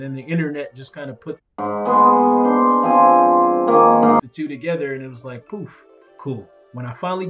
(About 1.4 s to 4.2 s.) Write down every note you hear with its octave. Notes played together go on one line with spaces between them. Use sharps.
G#2
G#3 B3 G#4
D4 C5
F3 C4 G#5
D#3 A#3 G#5
G#2 A#3 D#4 F5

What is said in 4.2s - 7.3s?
the two together and it was like, poof, cool. When I finally